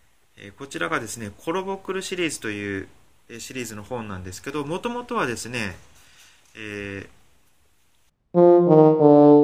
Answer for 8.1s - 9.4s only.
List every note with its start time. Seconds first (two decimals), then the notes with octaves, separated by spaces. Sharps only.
8.35 F3
8.68 D#3
9.00 D3